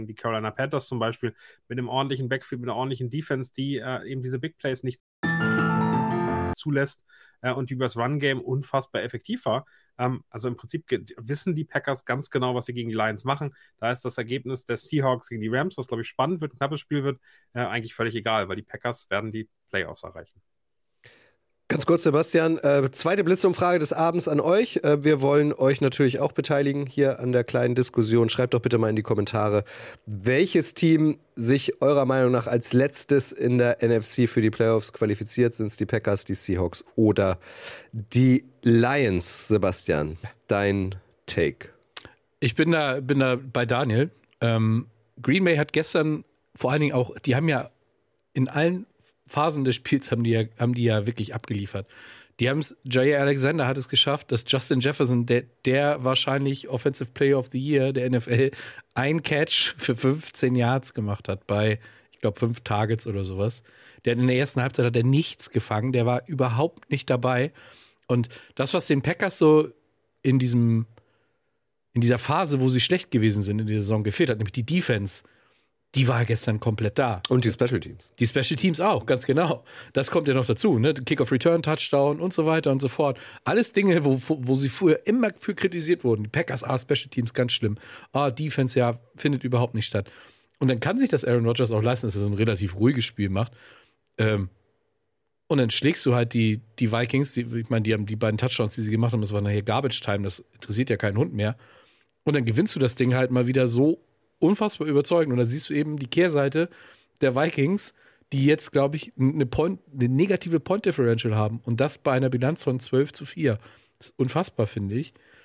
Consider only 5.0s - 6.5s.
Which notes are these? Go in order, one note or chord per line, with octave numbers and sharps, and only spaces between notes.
E3 A6
A2 F6
F6
E3 E6
A5
A2
A#5
C3 A5
F3
F2